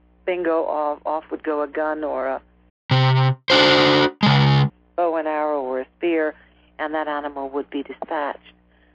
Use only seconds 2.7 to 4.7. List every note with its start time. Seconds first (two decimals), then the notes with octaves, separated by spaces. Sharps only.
2.91 C3
3.50 D4 F#4 C5
4.23 C#3 G#3